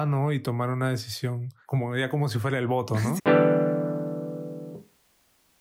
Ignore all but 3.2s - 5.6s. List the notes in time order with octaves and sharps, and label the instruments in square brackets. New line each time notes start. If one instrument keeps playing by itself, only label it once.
[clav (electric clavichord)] D3 E3 G3 B3 D4 G4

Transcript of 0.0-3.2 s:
¿no? Y tomar una decisión como ya como si fuera el voto, ¿no?